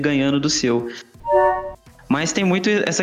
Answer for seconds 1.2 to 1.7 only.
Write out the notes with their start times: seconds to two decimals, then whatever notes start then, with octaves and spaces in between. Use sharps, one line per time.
1.24 A#5
1.28 D5
1.32 F#4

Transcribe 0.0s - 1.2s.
ganhando do seu.